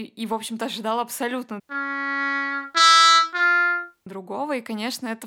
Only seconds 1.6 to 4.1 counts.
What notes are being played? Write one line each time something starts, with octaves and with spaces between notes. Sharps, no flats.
C#4
E4
F4